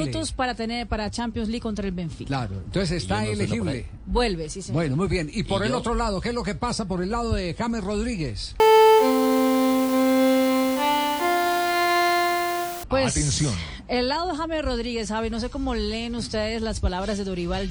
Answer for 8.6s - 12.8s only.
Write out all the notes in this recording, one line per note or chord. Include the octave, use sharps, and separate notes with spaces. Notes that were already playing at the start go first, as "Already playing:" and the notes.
Already playing: A4
C4
C4
D4
F4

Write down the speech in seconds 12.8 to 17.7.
Pues, El lado de James Rodríguez, Javi, no sé cómo leen ustedes las palabras de Dorival